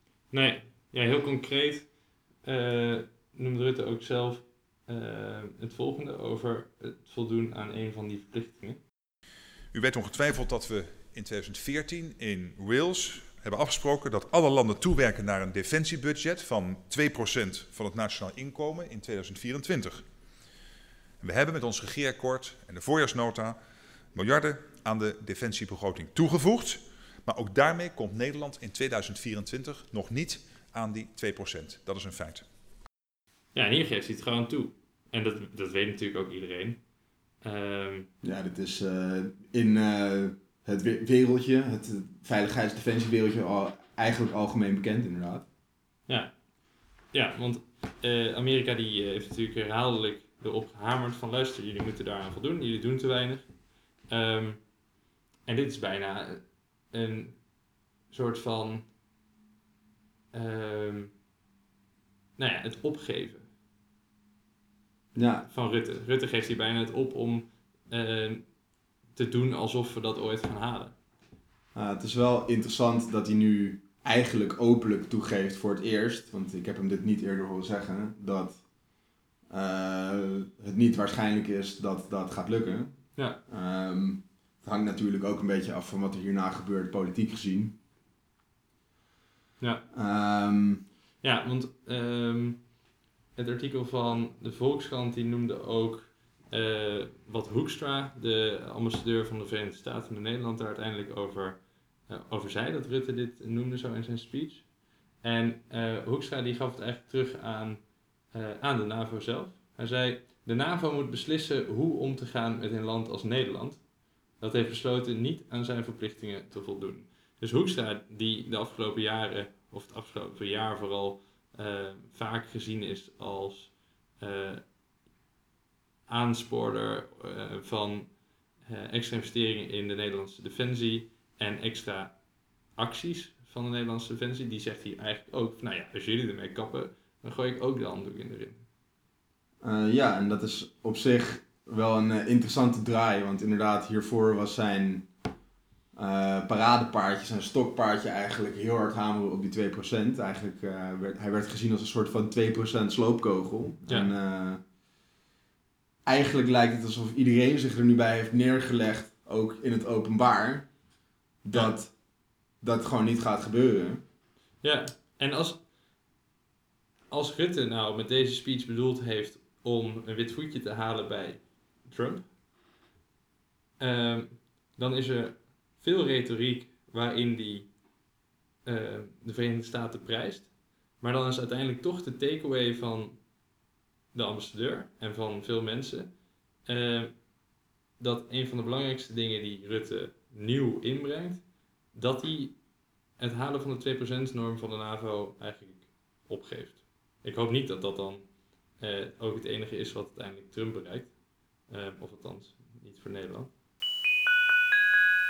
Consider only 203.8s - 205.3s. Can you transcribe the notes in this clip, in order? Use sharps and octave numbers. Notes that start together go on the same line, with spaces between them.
F#7
D#7
F#6
F#6
G#6
G#6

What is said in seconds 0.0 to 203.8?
Nee, ja, heel concreet uh, noemde Rutte ook zelf het volgende over het voldoen aan een van die verplichtingen. U weet ongetwijfeld dat we in 2014 in Wales hebben afgesproken dat alle landen toewerken naar een defensiebudget van 2% van het nationaal inkomen in 2024. We hebben met ons regeerakkoord en de voorjaarsnota miljarden aan de defensiebegroting toegevoegd. Maar ook daarmee komt Nederland in 2024 nog niet aan die 2%. Dat is een feit. Ja, en hier geeft hij het gewoon toe. En dat, dat weet natuurlijk ook iedereen. Um, ja, dit is uh, in uh, het wereldje, het veiligheidsdefensiewereldje, al, eigenlijk algemeen bekend inderdaad. Ja, ja want uh, Amerika die heeft natuurlijk herhaaldelijk erop gehamerd van luister, jullie moeten daaraan voldoen, jullie doen te weinig. Um, en dit is bijna een soort van, um, nou ja, het opgeven ja. van Rutte. Rutte geeft hier bijna het op om uh, te doen alsof we dat ooit gaan halen. het is wel interessant dat hij nu eigenlijk openlijk toegeeft voor het eerst, want ik heb hem dit niet eerder horen zeggen, dat uh, het niet waarschijnlijk is dat dat gaat lukken. Ja. Um, het hangt natuurlijk ook een beetje af van wat er hierna gebeurt, politiek gezien. Ja. Um, ja, want um, het artikel van de Volkskrant die noemde ook uh, wat Hoekstra, de ambassadeur van de Verenigde Staten in Nederland, daar uiteindelijk over, uh, over zei. Dat Rutte dit noemde zo in zijn speech. En uh, Hoekstra die gaf het eigenlijk terug aan, aan de NAVO zelf. Hij zei, de NAVO moet beslissen hoe om te gaan met een land als Nederland. Dat heeft besloten niet aan zijn verplichtingen te voldoen. Dus Hoekstra, die de afgelopen jaren, of het afgelopen jaar vooral, vaak gezien is als uh, aanspoorder uh, van extra investeringen in de Nederlandse defensie en extra acties van de Nederlandse defensie. Die zegt hier eigenlijk ook: nou ja, als jullie ermee kappen, dan gooi ik ook de handdoek in erin. ja, en dat is op zich wel een interessante draai, want inderdaad, hiervoor was zijn uh, paradepaardje, zijn stokpaardje eigenlijk heel hard hameren op die 2%. Eigenlijk, uh, werd, hij werd gezien als een soort van 2% sloopkogel. En uh, eigenlijk lijkt het alsof iedereen zich er nu bij heeft neergelegd, ook in het openbaar, dat ja. dat gewoon niet gaat gebeuren. Ja, en als, als Rutte nou met deze speech bedoeld heeft om een wit voetje te halen bij Trump, ehm, dan is er veel retoriek waarin die uh, de Verenigde Staten prijst. Maar dan is uiteindelijk toch de takeaway van de ambassadeur en van veel mensen uh, dat een van de belangrijkste dingen die Rutte nieuw inbrengt, dat hij het halen van de 2%-norm van de NAVO eigenlijk opgeeft. Ik hoop niet dat dat dan uh, ook het enige is wat uiteindelijk Trump bereikt. of althans, niet voor Nederland.